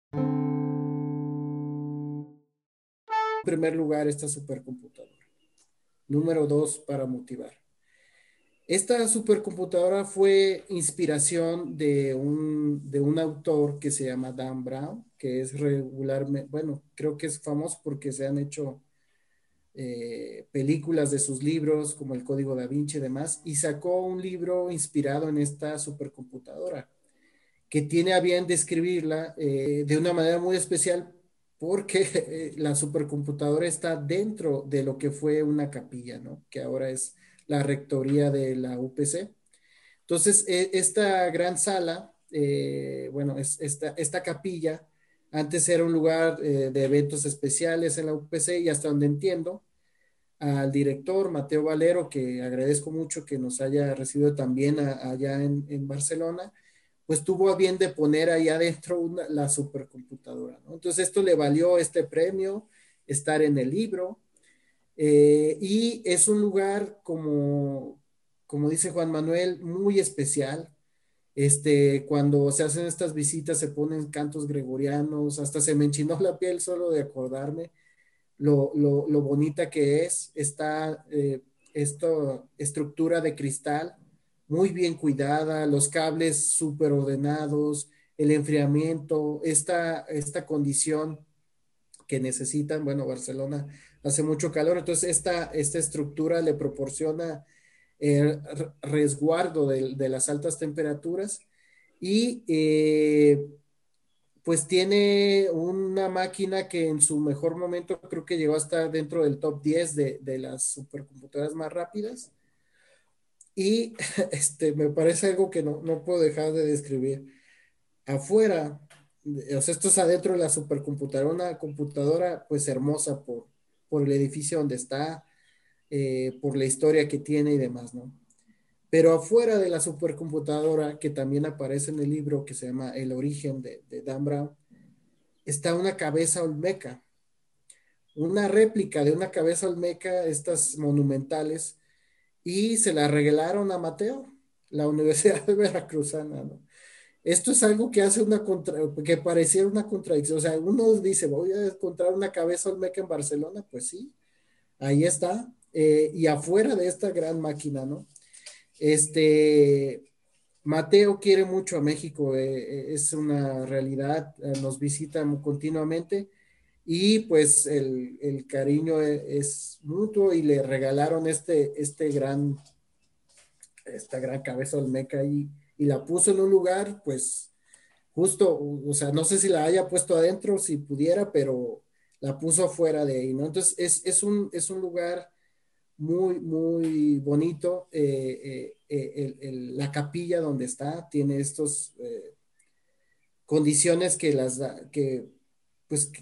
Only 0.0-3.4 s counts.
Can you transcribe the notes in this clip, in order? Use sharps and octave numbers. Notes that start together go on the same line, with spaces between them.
D3 C4
A4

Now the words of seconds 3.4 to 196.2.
primer lugar esta supercomputadora. Número dos, para motivar. Esta supercomputadora fue inspiración de un, de un autor que se llama Dan Brown, que es regularmente, bueno, creo que es famoso porque se han hecho eh, películas de sus libros, como El Código da Vinci y demás, y sacó un libro inspirado en esta supercomputadora, que tiene a bien describirla eh, de una manera muy especial porque eh, la supercomputadora está dentro de lo que fue una capilla, ¿no? Que ahora es la rectoría de la UPC. Entonces, e, esta gran sala, eh, bueno, es, esta, esta, capilla, antes era un lugar eh, de eventos especiales en la UPC y hasta donde entiendo, al director Mateo Valero, que agradezco mucho que nos haya recibido también allá en, Barcelona, pues tuvo a bien de poner ahí adentro la supercomputadora. Entonces esto le valió este premio, estar en el libro, eh, y es un lugar, como, como dice Juan Manuel, muy especial. Este, cuando se hacen estas visitas se ponen cantos gregorianos, hasta se me enchinó la piel solo de acordarme lo, bonita que es. Está eh, esta estructura de cristal muy bien cuidada, los cables súper ordenados, el enfriamiento, esta, esta condición que necesitan. Bueno, Barcelona hace mucho calor, entonces esta, esta estructura le proporciona el resguardo de, las altas temperaturas y eh, pues tiene una máquina que en su mejor momento creo que llegó hasta dentro del top 10 de, de las supercomputadoras más rápidas. Y este, me parece algo que no, no puedo dejar de describir. Afuera o sea, esto es adentro de la supercomputadora, una computadora pues hermosa por, por el edificio donde está, eh, por la historia que tiene y demás, ¿no? Pero afuera de la supercomputadora, que también aparece en el libro que se llama El origen de, de Dan Brown, está una cabeza olmeca, una réplica de una cabeza olmeca, estas monumentales, y se la regalaron a Mateo, la Universidad de Veracruzana, ¿no? Esto es algo que hace una que pareciera una contradicción. O sea, uno dice, voy a encontrar una cabeza olmeca en Barcelona, pues sí, ahí está. Eh, y afuera de esta gran máquina, ¿no? Este, Mateo quiere mucho a México, eh, eh, es una realidad, nos visita continuamente y pues el, cariño es, mutuo y le regalaron este, este gran, esta gran cabeza olmeca y y la puso en un lugar, pues justo, o sea, no sé si la haya puesto adentro, si pudiera, pero la puso afuera de ahí, ¿no? Entonces es, un, es un lugar muy, muy bonito. Eh, eh, eh, la capilla donde está tiene estos condiciones que las que pues